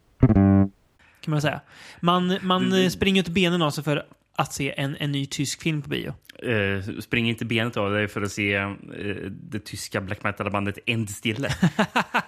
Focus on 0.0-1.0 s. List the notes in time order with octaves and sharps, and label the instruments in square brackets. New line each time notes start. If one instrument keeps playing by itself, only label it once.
[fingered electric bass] C3
A2
G2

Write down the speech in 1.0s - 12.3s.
Kan man säga. Man, man eh, springer ut benen av sig för att se en, en ny tysk film på bio. Eh, springer inte benet av dig för att se eh, det tyska black metal-bandet Endstille.